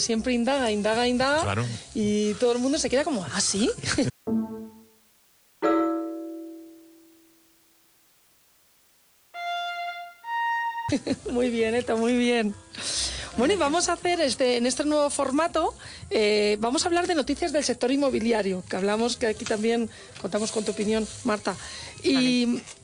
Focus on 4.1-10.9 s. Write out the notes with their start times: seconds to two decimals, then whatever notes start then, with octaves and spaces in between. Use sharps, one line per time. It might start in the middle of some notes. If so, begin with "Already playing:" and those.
4.27 A3
5.62 E4 F#4 A4 D5 F5 E6
9.36 F5
10.26 A#5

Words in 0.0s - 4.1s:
Siempre indaga, indaga, indaga. Claro. Y todo el mundo se queda como, ah, sí.